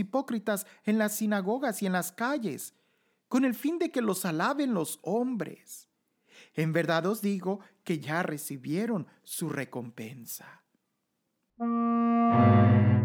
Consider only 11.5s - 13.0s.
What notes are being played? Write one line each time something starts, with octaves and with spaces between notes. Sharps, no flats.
A#3
G#2 B2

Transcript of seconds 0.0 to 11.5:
hipócritas en las sinagogas y en las calles, con el fin de que los alaben los hombres. En verdad os digo que ya recibieron su recompensa.